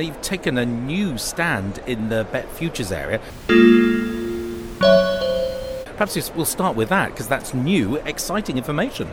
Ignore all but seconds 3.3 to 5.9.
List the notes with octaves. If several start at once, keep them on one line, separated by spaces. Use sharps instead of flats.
G#3 A#3 F4 A4
F#3 C#5 E5
C5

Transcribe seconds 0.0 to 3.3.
You've taken a new stand in the Bett Futures area.